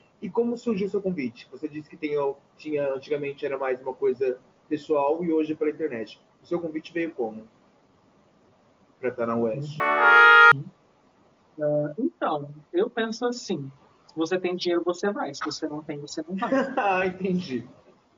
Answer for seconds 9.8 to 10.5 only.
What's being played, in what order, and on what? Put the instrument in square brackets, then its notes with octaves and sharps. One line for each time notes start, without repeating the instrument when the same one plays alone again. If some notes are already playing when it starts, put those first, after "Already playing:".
Already playing: [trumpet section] A3 D4 F#4
G#4 A#4